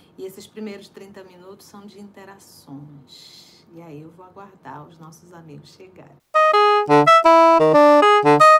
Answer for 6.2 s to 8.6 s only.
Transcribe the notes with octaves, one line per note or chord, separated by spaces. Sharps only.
D#5
G#4
D3
E5
E4
D#3
D4
G#4
D3
D#5